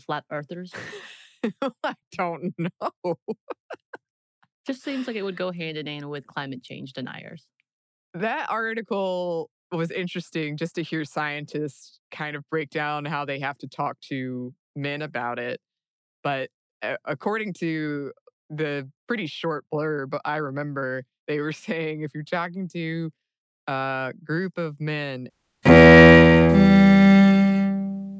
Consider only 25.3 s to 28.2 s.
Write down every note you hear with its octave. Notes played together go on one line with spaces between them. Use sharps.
E2
G3